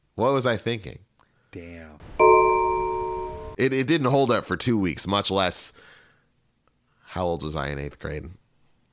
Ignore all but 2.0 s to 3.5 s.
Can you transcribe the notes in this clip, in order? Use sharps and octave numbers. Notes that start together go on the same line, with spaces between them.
F#4 A4 D#5 A#5 C6 D7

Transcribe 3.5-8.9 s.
It it didn't hold up for two weeks, much less. How old was I in eighth grade?